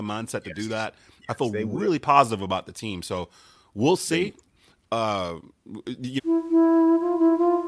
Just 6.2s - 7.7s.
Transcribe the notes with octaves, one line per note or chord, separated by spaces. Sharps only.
E4
E4
F4
E4
F4